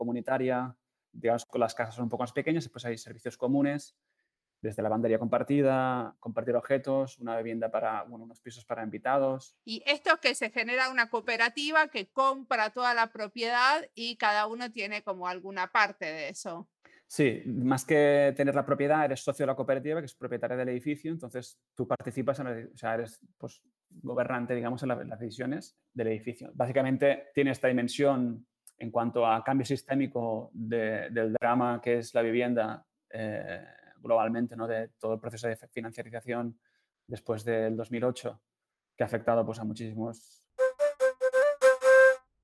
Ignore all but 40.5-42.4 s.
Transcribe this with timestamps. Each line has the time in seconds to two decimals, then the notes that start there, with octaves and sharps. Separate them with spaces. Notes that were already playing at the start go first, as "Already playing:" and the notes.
40.59 C5
40.79 D5
41.00 C5
41.21 C5
41.33 C5
41.42 D5
41.62 C5
41.83 C5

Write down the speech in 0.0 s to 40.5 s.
comunitaria. Digamos que las casas son un poco más pequeñas, pues hay servicios comunes desde la lavandería compartida, compartir objetos, una vivienda para, bueno, unos pisos para invitados. Y esto es que se genera una cooperativa que compra toda la propiedad y cada uno tiene como alguna parte de eso. Sí, más que tener la propiedad, eres socio de la cooperativa, que es propietaria del edificio, entonces tú participas, en o sea, eres pues, gobernante, digamos, en, las decisiones del edificio. Básicamente tiene esta dimensión en cuanto a cambio sistémico del drama que es la vivienda. Eh, globalmente ¿no? de todo el proceso de financiarización después del 2008 que ha afectado pues, a muchísimos